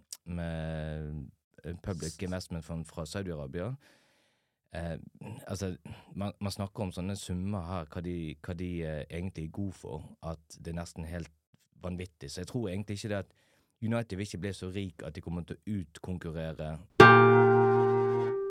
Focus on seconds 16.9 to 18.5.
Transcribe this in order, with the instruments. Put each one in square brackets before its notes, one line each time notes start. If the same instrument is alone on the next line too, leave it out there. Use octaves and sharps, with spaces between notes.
[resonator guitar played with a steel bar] A#2 [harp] G4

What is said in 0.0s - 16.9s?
med Public Investment Fund fra Saudi-Arabia eh, Altså, man, man, snakker om sånne summer her, hva de, hva de eh, egentlig er gode for, at det er nesten helt vanvittig. Så jeg tror egentlig ikke det at United vil ikke bli så rik at de kommer til å utkonkurrere